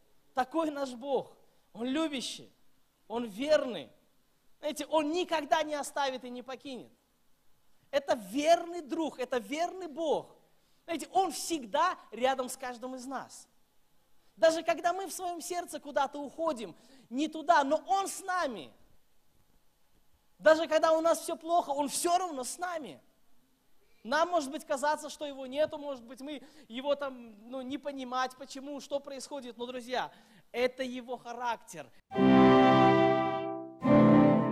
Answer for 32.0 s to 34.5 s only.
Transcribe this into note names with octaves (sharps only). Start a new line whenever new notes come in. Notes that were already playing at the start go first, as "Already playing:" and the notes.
C3 G3 C4 E4 G4
C3 E3 A3 C4 D4